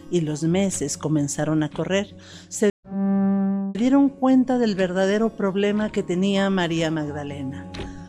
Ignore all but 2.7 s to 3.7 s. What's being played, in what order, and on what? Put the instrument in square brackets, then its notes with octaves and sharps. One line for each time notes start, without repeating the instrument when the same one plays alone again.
[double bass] G3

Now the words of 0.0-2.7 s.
y los meses comenzaron a correr, se